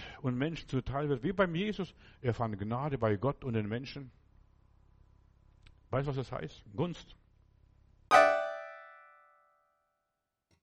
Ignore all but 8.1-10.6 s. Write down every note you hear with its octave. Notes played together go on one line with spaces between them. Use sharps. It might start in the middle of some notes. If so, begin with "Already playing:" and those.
D5 E5 F#5 G5 D#6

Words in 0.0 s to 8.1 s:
und Menschen zuteil wird. Wie beim Jesus. Er fand Gnade bei Gott und den Menschen. Weißt du, was das heißt? Gunst.